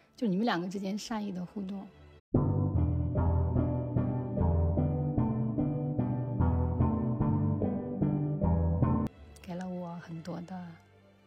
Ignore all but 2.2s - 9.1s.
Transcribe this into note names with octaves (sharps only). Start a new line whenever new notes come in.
G2 D3 B3 D4
E2 B2 A3 D4
E2 B2 G3
B2 A3 D4
B2 G3 D4
E2 D3 G3
D3 B3 D4
B2 A3 D4
D3 B3 D4
B2 G3 D4
E2 B2 B3
B2 A3 D4
G2 D3 A3 D4
G2 G3 B3
D3 G3 D4
E2 E3 G3
B2 A3 D4